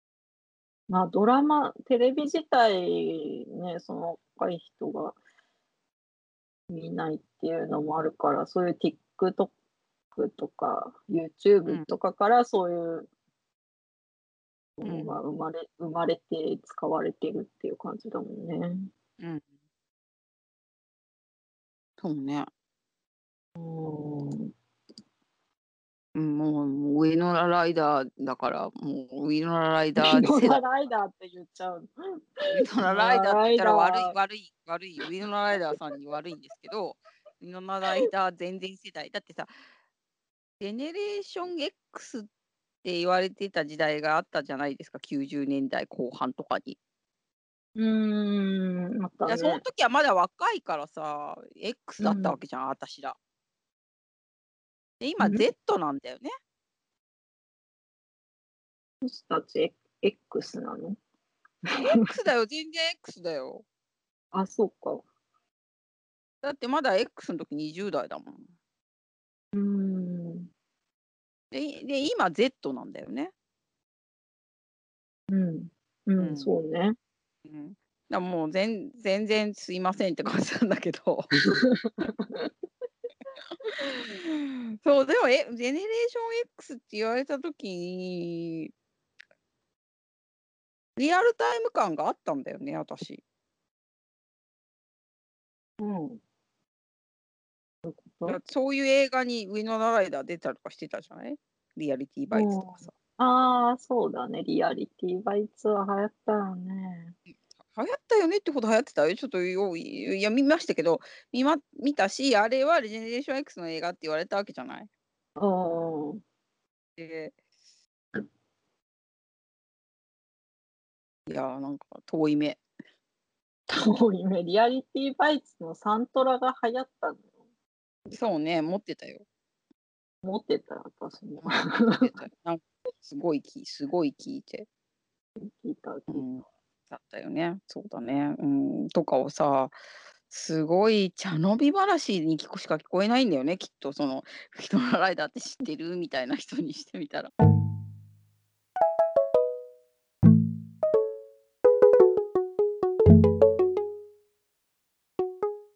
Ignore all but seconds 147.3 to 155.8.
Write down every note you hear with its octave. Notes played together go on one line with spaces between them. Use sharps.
G#2 D#3 A3 F#5 A5
F#5
E5 G#5
E5 G#5
C#5 E5
B4 D#5
A2 E3 A3
D#5
A4 C#5
G#4 B4
G#4 B4
B4
F#4 A4
G#4
F#4
G#4
F#4
A4
F#2 E3 A3 G#4
G#4 B4
A4 C#5
F#4
G#4
F#4
G#4